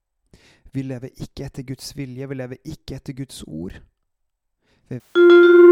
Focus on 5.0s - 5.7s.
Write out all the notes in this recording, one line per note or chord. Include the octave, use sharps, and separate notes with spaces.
F4
F4
F#4